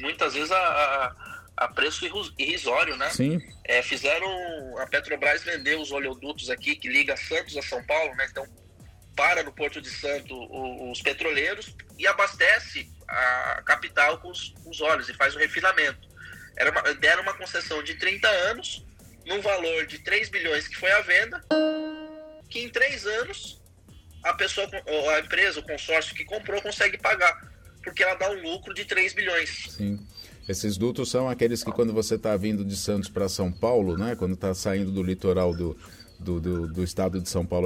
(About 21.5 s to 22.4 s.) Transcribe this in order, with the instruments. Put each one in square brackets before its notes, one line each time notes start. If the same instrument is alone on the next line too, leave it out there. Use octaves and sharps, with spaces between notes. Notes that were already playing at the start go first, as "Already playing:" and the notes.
[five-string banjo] D#4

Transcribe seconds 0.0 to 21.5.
muitas vezes a, a preço irrisório, né? Sim. É, fizeram a Petrobras vender os oleodutos aqui que liga Santos a São Paulo, né? Então para no Porto de Santo os petroleiros e abastece a capital com os, os óleos e faz o refinamento. Era uma, deram uma concessão de 30 anos, num valor de 3 bilhões que foi a venda,